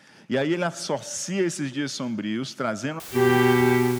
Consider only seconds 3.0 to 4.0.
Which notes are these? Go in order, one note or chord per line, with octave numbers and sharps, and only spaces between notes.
B2 G4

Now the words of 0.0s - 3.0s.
E aí ele associa esses dias sombrios, trazendo